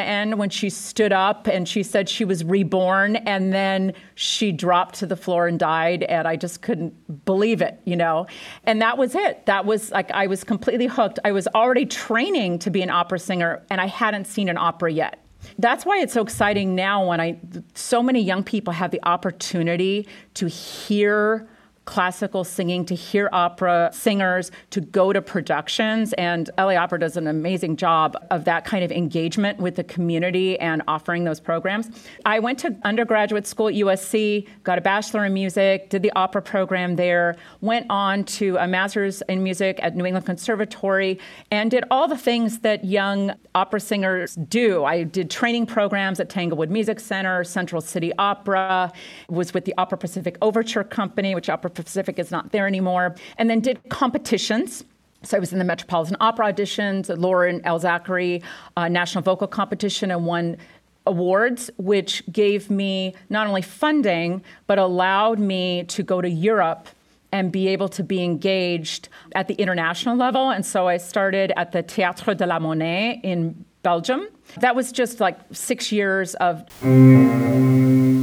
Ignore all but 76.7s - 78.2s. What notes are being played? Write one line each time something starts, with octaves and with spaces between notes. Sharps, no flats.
C3
A#2
C3